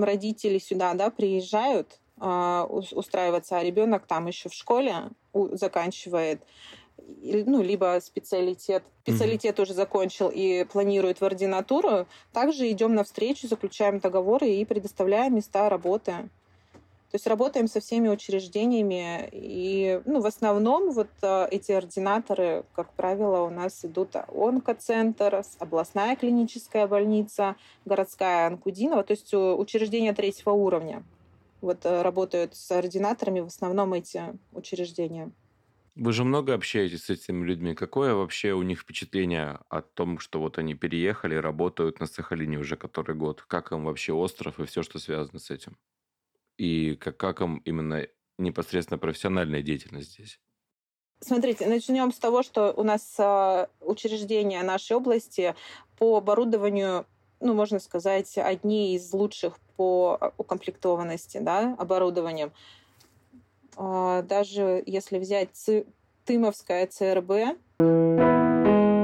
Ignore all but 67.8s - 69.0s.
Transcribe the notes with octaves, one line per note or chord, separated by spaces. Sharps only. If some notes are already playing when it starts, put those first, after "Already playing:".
Already playing: E3
B3 E4 B4
G#3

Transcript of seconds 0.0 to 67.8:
родители сюда да, приезжают а, устраиваться, а ребенок там еще в школе заканчивает ну, либо специалитет, специалитет mm-hmm. уже закончил и планирует в ординатуру, также идем навстречу, заключаем договоры и предоставляем места работы. То есть работаем со всеми учреждениями, и ну, в основном вот э, эти ординаторы, как правило, у нас идут онкоцентр, областная клиническая больница, городская Анкудинова, то есть учреждения третьего уровня. Вот э, работают с ординаторами в основном эти учреждения. Вы же много общаетесь с этими людьми. Какое вообще у них впечатление о том, что вот они переехали, работают на Сахалине уже который год? Как им вообще остров и все, что связано с этим? И как, как им именно непосредственно профессиональная деятельность здесь? Смотрите, начнем с того, что у нас а, учреждения нашей области по оборудованию, ну, можно сказать, одни из лучших по а, укомплектованности да, оборудованием. А, даже если взять Тымовская ЦРБ,